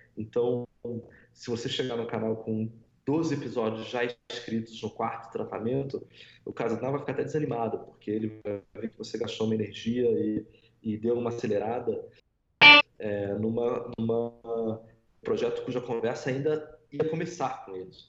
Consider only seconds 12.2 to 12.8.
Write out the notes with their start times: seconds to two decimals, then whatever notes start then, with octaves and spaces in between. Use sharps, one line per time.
12.63 D4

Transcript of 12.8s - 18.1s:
é, numa, numa projeto cuja conversa ainda ia começar com eles.